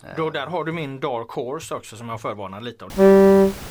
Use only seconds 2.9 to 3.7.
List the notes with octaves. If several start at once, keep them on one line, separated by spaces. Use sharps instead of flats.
G3